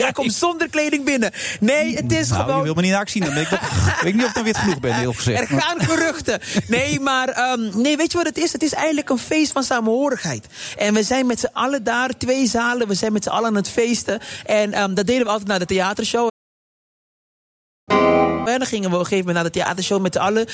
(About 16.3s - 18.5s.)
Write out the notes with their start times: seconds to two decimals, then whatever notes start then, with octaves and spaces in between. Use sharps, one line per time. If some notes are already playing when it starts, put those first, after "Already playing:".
17.90 E2 G3 G#3 C4 G4 D#5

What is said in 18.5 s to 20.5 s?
Hè. Dan gingen we op een gegeven moment naar de theatershow met z'n allen.